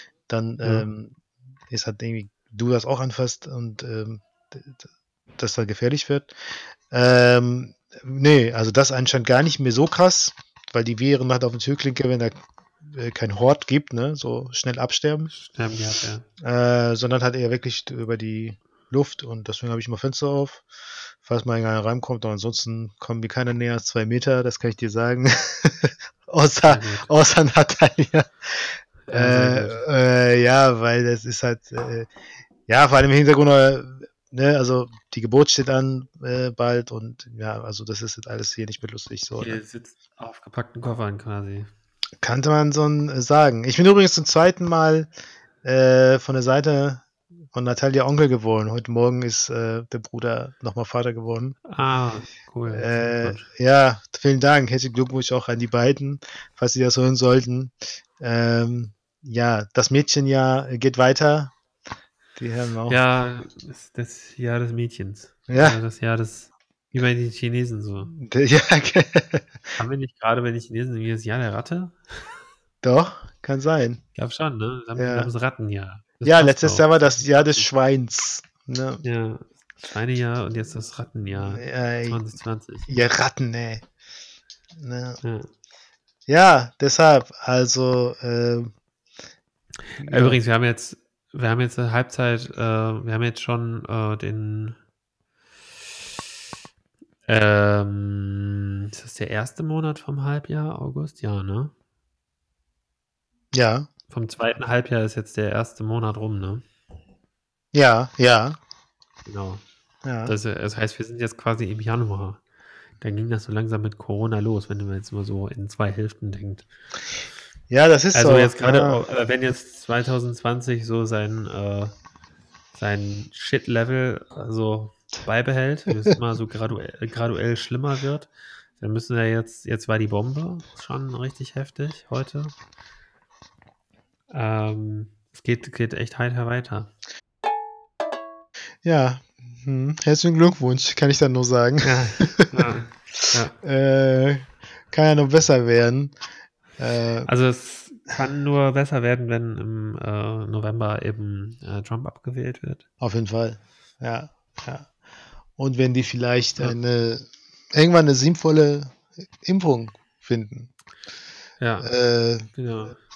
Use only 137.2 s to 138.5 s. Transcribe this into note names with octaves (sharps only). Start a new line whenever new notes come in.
A4 G#5
D#4 E4 D5
E4 C#5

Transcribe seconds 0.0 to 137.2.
dann Ja. ähm, ist halt irgendwie du das auch anfasst und ähm, das dann gefährlich wird. Ähm, nee, also das anscheinend gar nicht mehr so krass, weil die Viren halt auf der Türklinke, wenn da äh, kein Hort gibt, ne, so schnell absterben, Sterben gehabt, ja. äh, sondern halt eher wirklich über die Luft und deswegen habe ich immer Fenster auf, falls mal einer reinkommt, aber ansonsten kommen mir keiner näher als zwei Meter, das kann ich dir sagen. außer, außer Natalia. Äh, äh, ja, weil das ist halt, äh, ja, vor allem im Hintergrund, äh, ne, also die Geburt steht an äh, bald und ja, also das ist jetzt alles hier nicht mehr lustig. So, Ihr ne? sitzt auf gepackten Koffern quasi. Kannte man so äh, sagen. Ich bin übrigens zum zweiten Mal von der Seite von Natalia Onkel geworden. Heute Morgen ist äh, der Bruder nochmal Vater geworden. Ah, cool. Äh, ja, vielen Dank. Herzlichen Glückwunsch auch an die beiden, falls sie das hören sollten. Ähm, ja, das Mädchenjahr geht weiter. Die haben auch. Ja, das, das Jahr des Mädchens. Ja. Das Jahr des, wie bei den Chinesen so. ja Haben wir nicht gerade bei den Chinesen irgendwie das Jahr der Ratte? doch, kann sein. Ich glaube schon, ne? Das haben Ja. ja. Das ja, letztes auch. Jahr war das Jahr des Schweins. Ne? Ja, Schweinejahr und jetzt das Rattenjahr. Ja, 2020. ihr Ratten, ey. Ne? Ja. Ja, deshalb, also, äh, ja. Übrigens, wir haben jetzt, wir haben jetzt eine Halbzeit, äh, wir haben jetzt schon äh, den ähm, ist das der erste Monat vom Halbjahr, August? Ja, ne? ja, Vom zweiten Halbjahr ist jetzt der erste Monat rum, ne? ja, ja, Genau. ja. Das, das heißt, wir sind jetzt quasi im Januar. Dann ging das so langsam mit Corona los, wenn man jetzt mal so in zwei Hälften denkt. ja, das ist Also so. jetzt gerade, ja. äh, wenn jetzt 2020 so sein, äh, sein Shit-Level so beibehält, wie es immer so graduell, graduell schlimmer wird, dann müssen wir jetzt, jetzt war die Bombe schon richtig heftig heute. Ähm, es geht, geht echt heiter weiter.